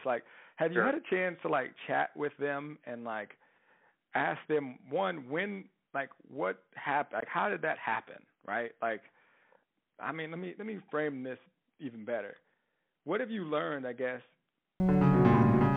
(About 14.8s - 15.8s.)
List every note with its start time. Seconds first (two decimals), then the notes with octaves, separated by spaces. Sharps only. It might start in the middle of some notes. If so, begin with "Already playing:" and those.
Already playing: F#3
14.89 D3
15.01 C#3
15.13 B2
15.25 A#2 G3
15.34 A2
15.42 A#2
15.52 B2
15.61 C#3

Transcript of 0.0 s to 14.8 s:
Like, have you had a chance to like chat with them and like ask them one when, like, what happened? Like, how did that happen? Right? Like, I mean, let me let me frame this even better. What have you learned, I guess,